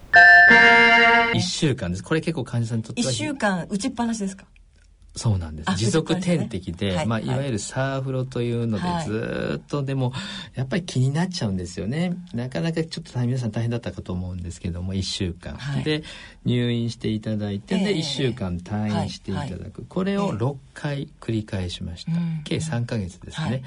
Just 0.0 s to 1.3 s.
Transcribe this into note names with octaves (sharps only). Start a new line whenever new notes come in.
F5 G6 A6
A#3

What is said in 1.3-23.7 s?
1週間です。これ結構患者さんにとっては1週間打ちっぱなしですか？そうなんです。持続点滴で、ねはい、まあ、いわゆるサーフロというので、ずっと、でも、やっぱり気になっちゃうんですよね。なかなかちょっと皆さん大変だったかと思うんですけども、1週間。はい、で、入院していただいて、で、1週間退院していただく。これを6回繰り返しました。計3ヶ月ですね。